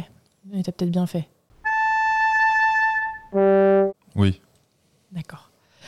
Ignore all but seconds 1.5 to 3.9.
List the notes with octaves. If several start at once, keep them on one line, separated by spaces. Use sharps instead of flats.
A5
G3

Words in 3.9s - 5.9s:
Oui. D'accord.